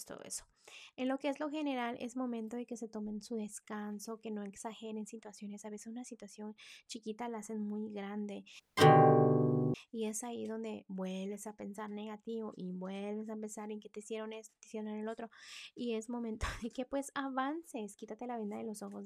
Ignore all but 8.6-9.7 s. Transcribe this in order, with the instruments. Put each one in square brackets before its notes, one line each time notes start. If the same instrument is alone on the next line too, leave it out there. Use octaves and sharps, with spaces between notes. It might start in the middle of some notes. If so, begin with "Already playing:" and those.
[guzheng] B2 D3 D#3 G4 C6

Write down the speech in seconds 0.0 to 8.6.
todo eso. En lo que es lo general, es momento de que se tomen su descanso, que no exageren situaciones. A veces una situación chiquita la hacen muy grande